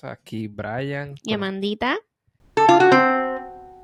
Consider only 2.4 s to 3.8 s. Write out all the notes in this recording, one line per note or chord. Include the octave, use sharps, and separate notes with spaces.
A4
F4
F#4
C4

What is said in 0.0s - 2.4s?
Aquí Brian. Y Amandita,